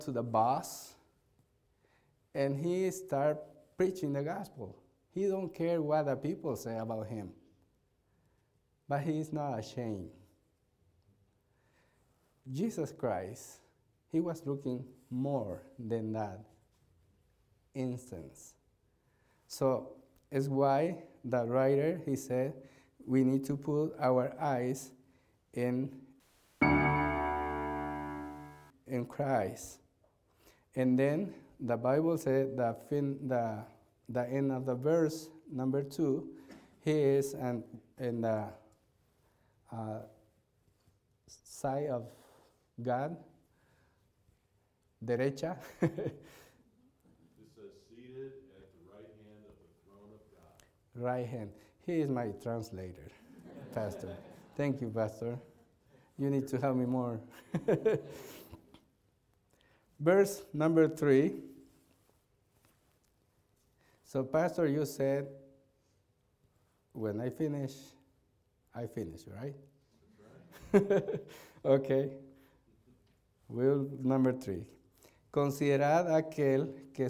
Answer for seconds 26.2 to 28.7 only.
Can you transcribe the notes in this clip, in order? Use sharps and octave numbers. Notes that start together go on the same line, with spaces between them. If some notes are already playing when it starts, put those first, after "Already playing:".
D2 C#7